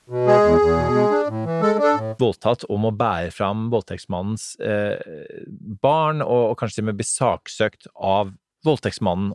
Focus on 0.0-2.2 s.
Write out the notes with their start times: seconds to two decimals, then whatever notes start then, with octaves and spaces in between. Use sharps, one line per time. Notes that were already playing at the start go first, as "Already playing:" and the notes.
0.10 B2
0.27 G#3 G#4
0.44 E2
0.61 E2
0.77 B2
0.94 G#3
1.11 D4
1.27 A2
1.44 E3
1.61 G#3 A4
1.78 D4 A4
1.95 A2